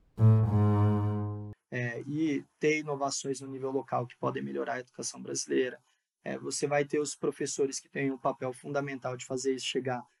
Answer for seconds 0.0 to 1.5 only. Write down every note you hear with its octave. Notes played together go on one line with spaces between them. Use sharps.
A2
G#2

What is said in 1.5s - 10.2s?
é, e ter inovações no nível local que podem melhorar a educação brasileira. É, você vai ter os professores que têm um papel fundamental de fazer isso chegar